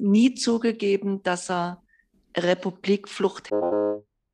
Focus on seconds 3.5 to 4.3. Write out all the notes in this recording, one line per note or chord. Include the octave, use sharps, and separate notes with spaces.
G#2
F2
G#2